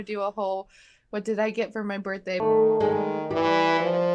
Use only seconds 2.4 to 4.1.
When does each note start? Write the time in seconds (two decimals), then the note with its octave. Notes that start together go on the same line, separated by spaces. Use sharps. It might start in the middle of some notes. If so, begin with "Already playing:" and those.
Already playing: D#3 A3
2.80 D#3 G#3
3.31 E3 G3
3.80 F3